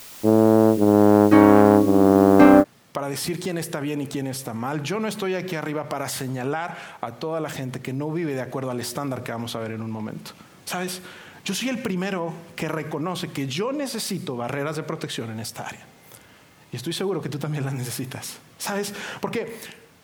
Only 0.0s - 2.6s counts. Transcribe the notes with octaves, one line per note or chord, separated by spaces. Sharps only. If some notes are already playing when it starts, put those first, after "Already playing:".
A2
G#2
G#2 C#4 D#4
G2
C4 D4